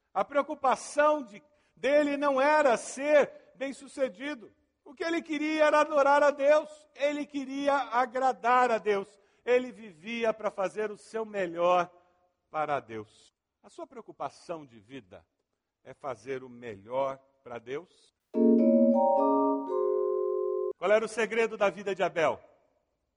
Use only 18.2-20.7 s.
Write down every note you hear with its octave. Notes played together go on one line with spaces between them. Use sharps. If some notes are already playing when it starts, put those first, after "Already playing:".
A#3 C#4 F4 G#4 A4 D#5
A#3 B3 E4 C#5 D#5
C#5 D5 G5 A#5
C#4 G#4 D#5 A#5 D6
F#4 G#4 C5 C6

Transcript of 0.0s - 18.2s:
A preocupação de, dele não era ser bem-sucedido. O que ele queria era adorar a Deus, ele queria agradar a Deus, ele vivia para fazer o seu melhor para Deus. A sua preocupação de vida é fazer o melhor para Deus?